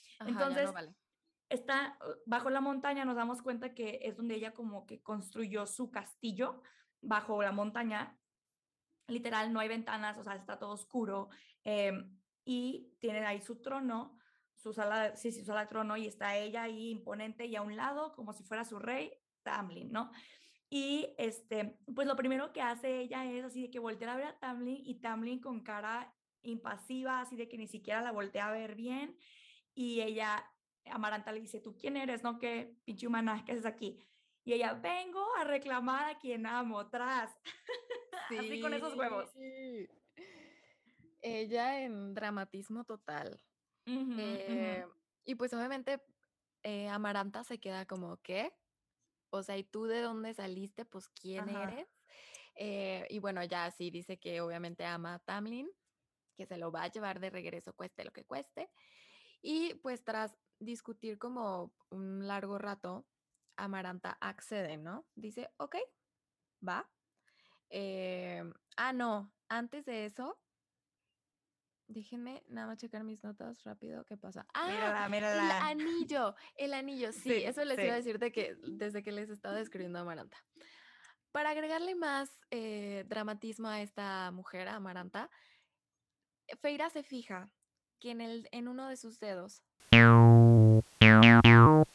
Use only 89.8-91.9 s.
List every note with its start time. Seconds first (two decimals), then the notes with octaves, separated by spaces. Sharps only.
89.92 A#2
90.57 A2
91.01 A2
91.22 A#2
91.44 A#2
91.66 D#3